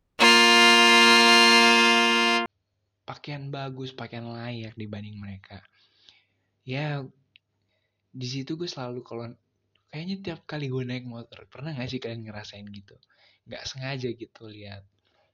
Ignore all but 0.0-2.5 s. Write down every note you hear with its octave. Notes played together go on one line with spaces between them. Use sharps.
A#3 F4